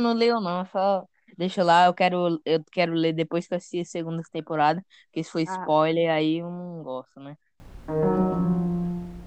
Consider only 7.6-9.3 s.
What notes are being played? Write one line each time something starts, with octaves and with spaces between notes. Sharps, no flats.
D#3
F#3
F#3
F3